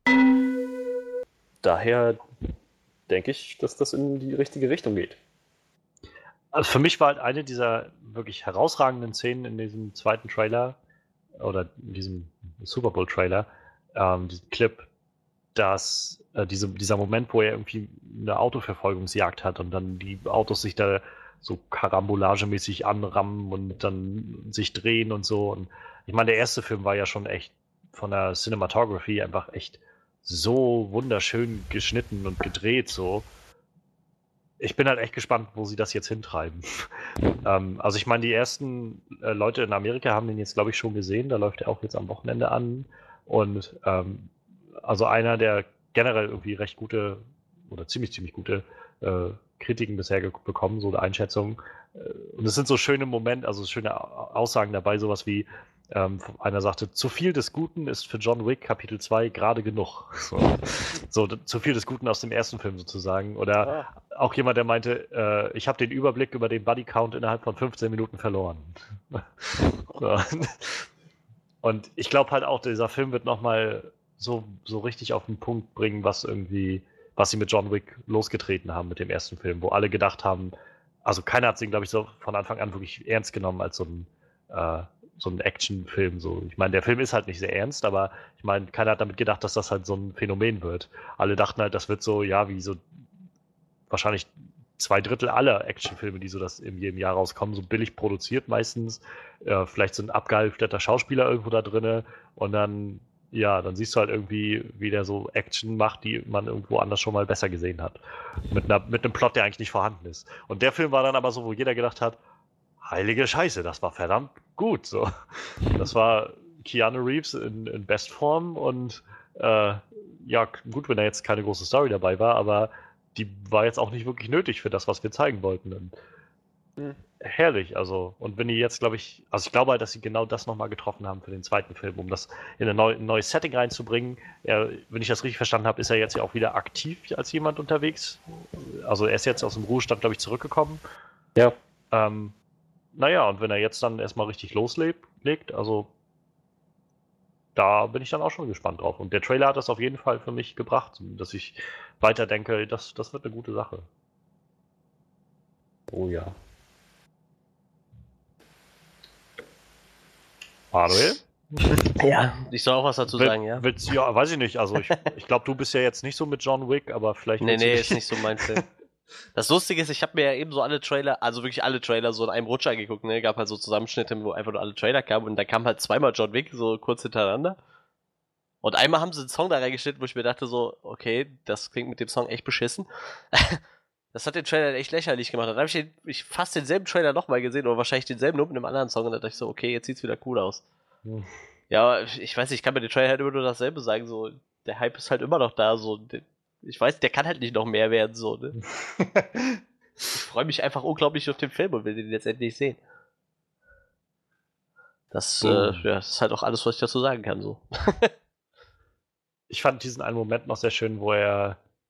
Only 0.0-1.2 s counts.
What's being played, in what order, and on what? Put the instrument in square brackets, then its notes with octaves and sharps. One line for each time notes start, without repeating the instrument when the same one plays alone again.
[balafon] C4 [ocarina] B4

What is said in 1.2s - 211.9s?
Daher denke ich, dass das in die richtige Richtung geht. Also für mich war halt eine dieser wirklich herausragenden Szenen in diesem zweiten Trailer oder in diesem Super Bowl Trailer, ähm, diesen Clip, dass äh, diese, dieser Moment, wo er irgendwie eine Autoverfolgungsjagd hat und dann die Autos sich da so karambolagemäßig anrammen und dann sich drehen und so. Und ich meine, der erste Film war ja schon echt von der Cinematography einfach echt so wunderschön geschnitten und gedreht so. Ich bin halt echt gespannt, wo sie das jetzt hintreiben. ähm, also ich meine, die ersten äh, Leute in Amerika haben den jetzt, glaube ich, schon gesehen. Da läuft er auch jetzt am Wochenende an. Und ähm, also einer, der generell irgendwie recht gute oder ziemlich, ziemlich gute äh, Kritiken bisher bekommen, so eine Einschätzung. Äh, und es sind so schöne Momente, also schöne Aussagen dabei, sowas wie, ähm, einer sagte, zu viel des Guten ist für John Wick Kapitel 2 gerade genug. So, so, zu viel des Guten aus dem ersten Film sozusagen. Oder ah. auch jemand, der meinte, äh, ich habe den Überblick über den Buddy Count innerhalb von 15 Minuten verloren. so. Und ich glaube halt auch, dieser Film wird nochmal so, so richtig auf den Punkt bringen, was irgendwie was sie mit John Wick losgetreten haben mit dem ersten Film, wo alle gedacht haben, also keiner hat sie, glaube ich, so von Anfang an wirklich ernst genommen als so ein, äh, so ein Actionfilm. So. Ich meine, der Film ist halt nicht sehr ernst, aber ich meine, keiner hat damit gedacht, dass das halt so ein Phänomen wird. Alle dachten halt, das wird so, ja, wie so wahrscheinlich zwei Drittel aller Actionfilme, die so das in jedem Jahr rauskommen, so billig produziert meistens. Äh, vielleicht so ein abgehalfterter Schauspieler irgendwo da drinne und dann ja, dann siehst du halt irgendwie, wie der so Action macht, die man irgendwo anders schon mal besser gesehen hat. Mit, einer, mit einem Plot, der eigentlich nicht vorhanden ist. Und der Film war dann aber so, wo jeder gedacht hat, heilige Scheiße, das war verdammt gut. So. Das war Keanu Reeves in, in Bestform und äh, ja, gut, wenn da jetzt keine große Story dabei war, aber die war jetzt auch nicht wirklich nötig für das, was wir zeigen wollten. Und Mhm. Herrlich, also. Und wenn die jetzt, glaube ich, also ich glaube halt, dass sie genau das nochmal getroffen haben für den zweiten Film, um das in ein, neu, ein neues Setting reinzubringen. Er, wenn ich das richtig verstanden habe, ist er jetzt ja auch wieder aktiv als jemand unterwegs. Also er ist jetzt aus dem Ruhestand, glaube ich, zurückgekommen. Ja. Ähm, naja, und wenn er jetzt dann erstmal richtig loslegt, also da bin ich dann auch schon gespannt drauf. Und der Trailer hat das auf jeden Fall für mich gebracht, dass ich weiter denke, das, das wird eine gute Sache. Oh ja. Manuel? Ja, ich soll auch was dazu sagen, ja. Willst, ja, weiß ich nicht. Also ich, ich glaube, du bist ja jetzt nicht so mit John Wick, aber vielleicht. Nee, nee, ist nicht so mein Film. Das Lustige ist, ich habe mir ja eben so alle Trailer, also wirklich alle Trailer so in einem Rutsch angeguckt, ne? Gab halt so Zusammenschnitte, wo einfach nur alle Trailer kamen und da kam halt zweimal John Wick so kurz hintereinander. Und einmal haben sie einen Song da reingeschnitten, wo ich mir dachte so, okay, das klingt mit dem Song echt beschissen. Das hat den Trailer echt lächerlich gemacht. Dann habe ich, den, ich fast denselben Trailer nochmal gesehen oder wahrscheinlich denselben nur mit einem anderen Song und dann dachte ich so, okay, jetzt sieht's wieder cool aus. Hm. Ja, ich weiß nicht, ich kann mir den Trailer halt immer nur dasselbe sagen, so, der Hype ist halt immer noch da, so, ich weiß, der kann halt nicht noch mehr werden, so, ne? ich freue mich einfach unglaublich auf den Film und will den jetzt endlich sehen. Das, mhm. äh, ja, das ist halt auch alles, was ich dazu sagen kann, so. ich fand diesen einen Moment noch sehr schön, wo er